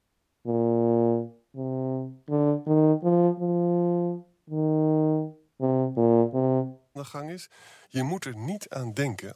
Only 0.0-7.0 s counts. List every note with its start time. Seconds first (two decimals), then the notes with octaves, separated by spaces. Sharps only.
0.46 A#2
1.56 C3
2.29 D3
2.67 D#3
3.03 F3
3.39 F3
4.50 D#3
5.61 C3
5.97 A#2
6.34 C3